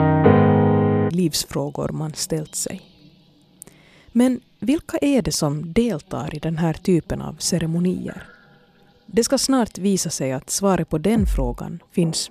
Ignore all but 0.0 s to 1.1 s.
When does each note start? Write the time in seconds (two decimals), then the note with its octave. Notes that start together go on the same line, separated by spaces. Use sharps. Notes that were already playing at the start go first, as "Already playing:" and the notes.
Already playing: F#2 D#3 D#4
0.24 G#2 D#3 G#3 B3